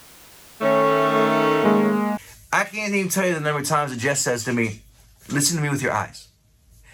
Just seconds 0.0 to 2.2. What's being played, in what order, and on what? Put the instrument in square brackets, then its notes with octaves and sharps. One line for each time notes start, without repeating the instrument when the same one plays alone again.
[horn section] D#3 A3 C#4
[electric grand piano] G#3 A#3